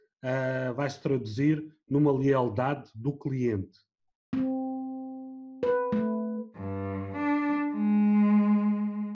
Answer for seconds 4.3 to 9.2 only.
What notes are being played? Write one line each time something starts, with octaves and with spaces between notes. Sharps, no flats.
C4
B4
A3
G2
D4
G#3